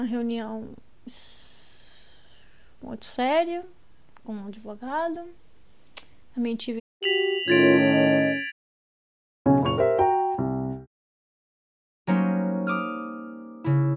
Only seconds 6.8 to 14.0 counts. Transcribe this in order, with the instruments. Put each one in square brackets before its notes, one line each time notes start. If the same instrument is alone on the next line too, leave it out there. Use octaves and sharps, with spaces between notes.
[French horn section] F#4 G4 [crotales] B6 F7 F#7
[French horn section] A2 D#3 [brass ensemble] C#4 [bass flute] F4 [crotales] G#6 A6 D7
[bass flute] D#5
[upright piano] B1 C#3 C#4 G#5
F#1 A#2 C#6 F7
G4 A#4 C5 E5
F#4 G5 A#5
C2
[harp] F#3 G3 A#3 C#4 D#4 C5
D6 D#6 F6
C#3 E4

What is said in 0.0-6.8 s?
reunião muito séria com um advogado. Também tive